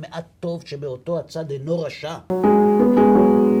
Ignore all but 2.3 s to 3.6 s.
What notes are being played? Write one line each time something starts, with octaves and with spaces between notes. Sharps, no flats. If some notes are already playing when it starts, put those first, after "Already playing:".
Already playing: F#3
G#3
B3
G#3
F#3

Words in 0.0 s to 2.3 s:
מעט טוב שבאותו הצד אינו רשע.